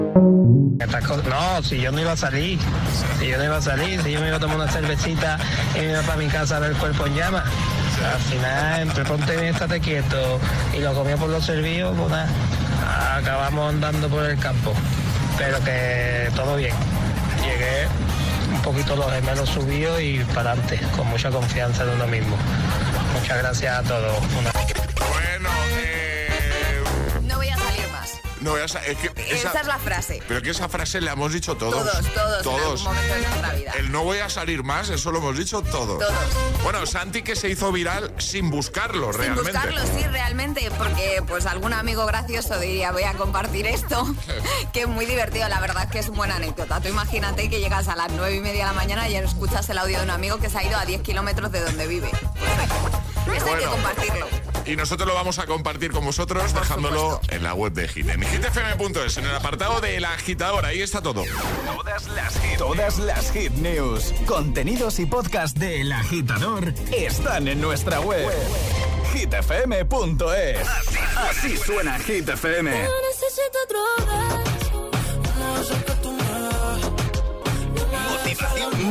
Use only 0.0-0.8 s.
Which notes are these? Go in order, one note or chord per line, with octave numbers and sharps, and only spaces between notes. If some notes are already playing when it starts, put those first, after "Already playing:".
Already playing: G#2 D#3 G#3
F#3
A#2
C#3